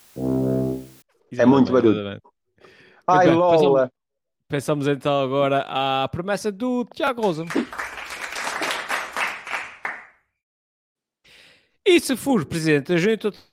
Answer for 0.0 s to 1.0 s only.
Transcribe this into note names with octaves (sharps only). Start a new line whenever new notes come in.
C2